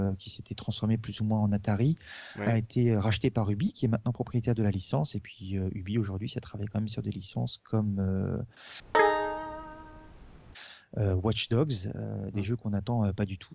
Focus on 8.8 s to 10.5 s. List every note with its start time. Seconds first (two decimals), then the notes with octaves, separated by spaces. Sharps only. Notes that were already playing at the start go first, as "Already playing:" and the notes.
8.95 D#4 G#4 A4